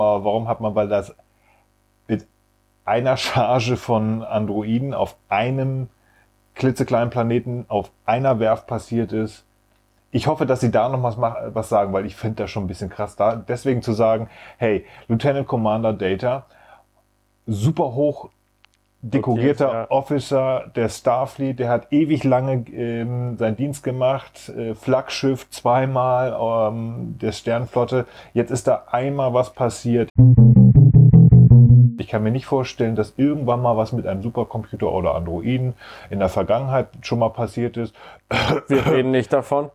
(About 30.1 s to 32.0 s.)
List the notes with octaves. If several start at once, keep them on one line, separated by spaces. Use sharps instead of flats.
B2 C4
B2 A3
B2 G3
B2 D3
B2 D#3
B2 E3
B2 F3
B2 A#3
B2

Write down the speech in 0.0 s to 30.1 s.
aber warum hat man, weil das mit einer Charge von Androiden auf einem klitzekleinen Planeten auf einer Werft passiert ist. Ich hoffe, dass sie da noch was, was sagen, weil ich finde das schon ein bisschen krass. Da, deswegen zu sagen, hey, Lieutenant Commander Data, super hoch dekorierter ja. Officer der Starfleet, der hat ewig lange ähm, seinen Dienst gemacht, äh, Flaggschiff zweimal ähm, der Sternflotte. Jetzt ist da einmal was passiert.